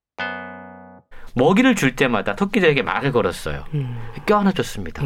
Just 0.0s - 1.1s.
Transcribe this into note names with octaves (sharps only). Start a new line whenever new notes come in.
F#2 B3 C5